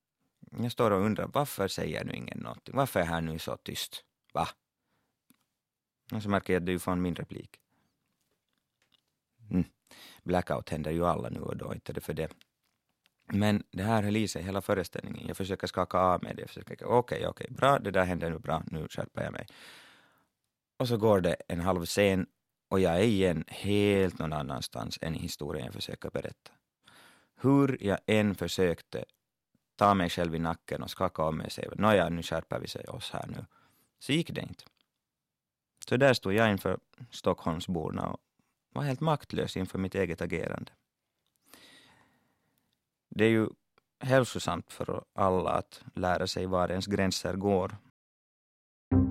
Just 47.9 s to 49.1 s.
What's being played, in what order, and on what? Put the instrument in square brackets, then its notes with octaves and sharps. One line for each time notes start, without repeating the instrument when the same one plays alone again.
[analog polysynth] C2 G3 C4 [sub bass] F#2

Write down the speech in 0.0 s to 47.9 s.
Jag står och undrar varför säger nu ingen någonting? Varför är här nu så tyst? Va? Och så märker jag att det är fan min replik. Mm. Blackout händer ju alla nu och då, inte det för det. Men det här höll i sig hela föreställningen. Jag försöker skaka av mig det. Jag försöker, okej, okay, okej, okay, bra, det där hände nu bra, nu skärper jag mig. Och så går det en halv scen och jag är igen helt någon annanstans än i historien jag försöker berätta. Hur jag än försökte ta mig själv i nacken och skaka av mig och säga nåja, nu skärper vi sig oss här nu, så gick det inte. Så där stod jag inför Stockholmsborna och var helt maktlös inför mitt eget agerande. Det är ju hälsosamt för alla att lära sig var ens gränser går.